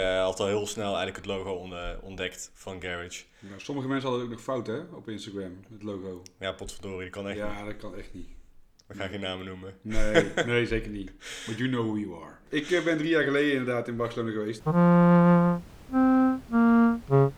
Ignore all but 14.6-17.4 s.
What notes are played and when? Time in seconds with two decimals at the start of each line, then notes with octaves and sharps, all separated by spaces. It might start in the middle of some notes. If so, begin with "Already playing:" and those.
14.66 D#3
14.72 F3
15.92 C4
16.51 A#3
17.10 C#3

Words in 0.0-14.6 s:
had al heel snel eigenlijk het logo on- ontdekt van Garage. Ja, sommige mensen hadden ook nog fout, hè, op Instagram, het logo. Ja, potverdorie, dat kan echt niet. Ja, dat kan echt niet. We gaan geen namen noemen. Nee, nee, zeker niet. But you know who you are. Ik ben drie jaar geleden inderdaad in Barcelona geweest.